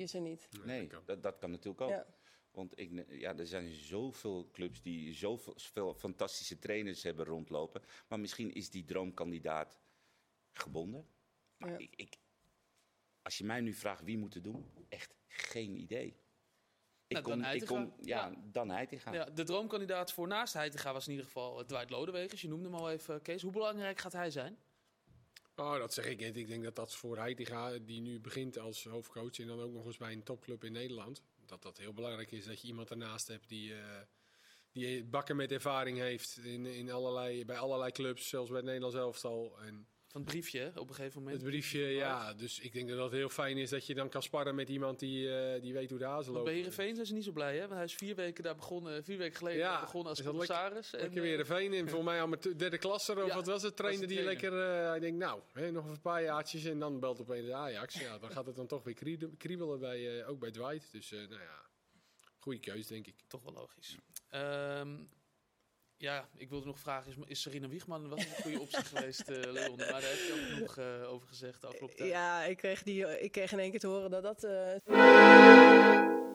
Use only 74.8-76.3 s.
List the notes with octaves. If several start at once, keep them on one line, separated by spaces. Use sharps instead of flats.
G#3 C4 E4 A#4 B4 G#5